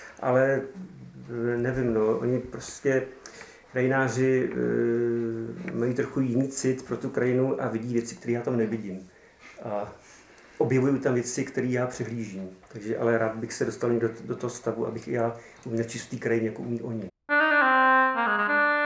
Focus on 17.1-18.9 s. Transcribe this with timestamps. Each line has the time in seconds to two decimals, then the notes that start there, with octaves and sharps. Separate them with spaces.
17.30 D4
17.41 D#4
17.52 D4
17.62 C4
18.16 A#3
18.27 G#3
18.38 G#3
18.49 D4